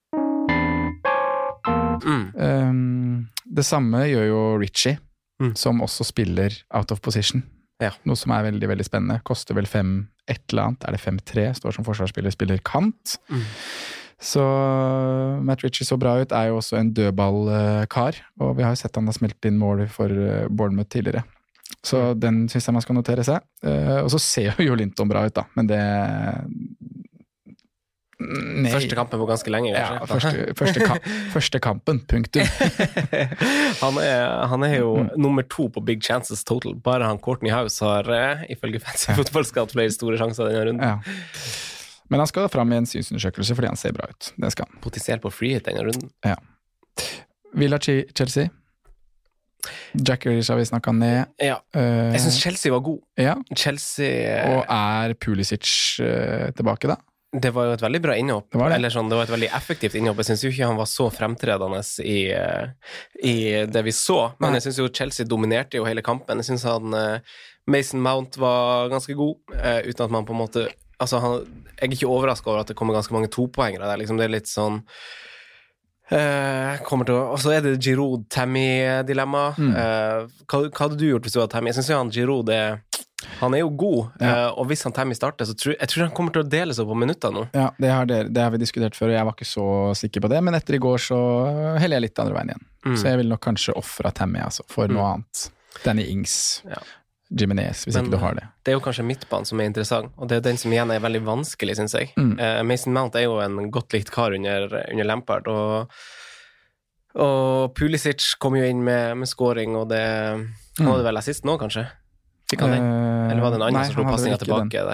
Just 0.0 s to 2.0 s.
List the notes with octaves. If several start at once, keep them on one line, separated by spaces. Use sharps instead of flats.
C#4 D#4
E2 C4 D4 B5 A6 C7
C5 C#5 G#5 A5 C6 D6
E2 A#3 A5 C6 E6